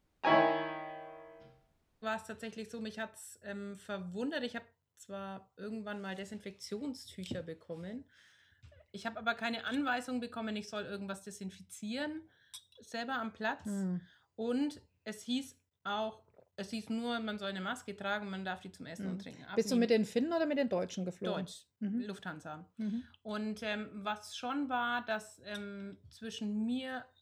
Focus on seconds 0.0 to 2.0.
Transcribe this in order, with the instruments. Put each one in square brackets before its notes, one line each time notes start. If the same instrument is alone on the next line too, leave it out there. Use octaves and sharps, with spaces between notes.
[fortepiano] D#3 E4 C#5 G#5 A#5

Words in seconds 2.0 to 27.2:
war es tatsächlich so, mich hat es ähm, verwundert. Ich habe zwar irgendwann mal Desinfektionstücher bekommen. Ich habe aber keine Anweisung bekommen, ich soll irgendwas desinfizieren, selber am Platz. Hm. Und es hieß auch, es hieß nur, man soll eine Maske tragen, man darf die zum Essen Hm. und Trinken abnehmen. Bist du mit den Finnen oder mit den Deutschen geflogen? Deutsch, Mhm. Lufthansa. Mhm. Und ähm, was schon war, dass ähm, zwischen mir